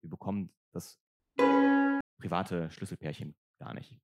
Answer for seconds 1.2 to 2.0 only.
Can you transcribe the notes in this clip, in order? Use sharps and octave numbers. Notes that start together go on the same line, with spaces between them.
C#4 B4